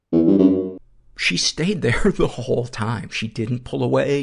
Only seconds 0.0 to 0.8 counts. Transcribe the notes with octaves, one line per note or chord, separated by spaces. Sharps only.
E2
G2
F#2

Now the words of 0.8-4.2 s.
she stayed there the whole time. She didn't pull away.